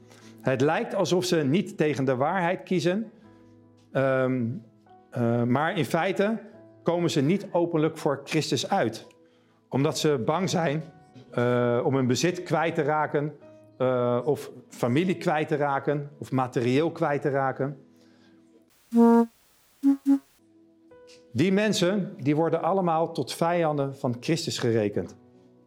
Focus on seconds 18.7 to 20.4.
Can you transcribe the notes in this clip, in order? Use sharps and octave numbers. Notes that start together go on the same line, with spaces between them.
A#3
C#4
C#4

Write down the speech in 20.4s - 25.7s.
Die mensen die worden allemaal tot vijanden van Christus gerekend.